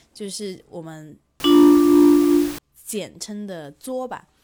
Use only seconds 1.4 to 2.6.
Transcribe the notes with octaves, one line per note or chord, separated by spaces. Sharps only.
D4 F4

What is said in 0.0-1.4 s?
就是我们